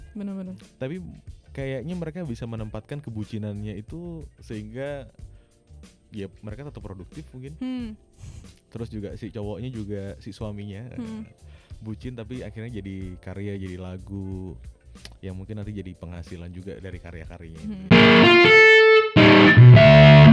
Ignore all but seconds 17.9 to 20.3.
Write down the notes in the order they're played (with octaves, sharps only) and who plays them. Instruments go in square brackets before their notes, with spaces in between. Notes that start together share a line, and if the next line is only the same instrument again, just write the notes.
[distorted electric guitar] A#3 G#4
F4
A4
G3 D#4
B2
D2 E5